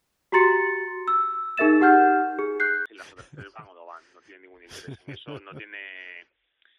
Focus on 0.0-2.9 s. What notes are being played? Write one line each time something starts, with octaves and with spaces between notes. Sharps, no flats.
F#4 G4 A#5 C6 A6 C#7
E6
D#4 G#4 A#4 E5 A6 E7
D#4 G4 F#5 F6 G6
G#4
F#6 G6 C7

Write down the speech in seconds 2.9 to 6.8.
si las otras tres van o no van. No tiene ningún interés en eso. No tiene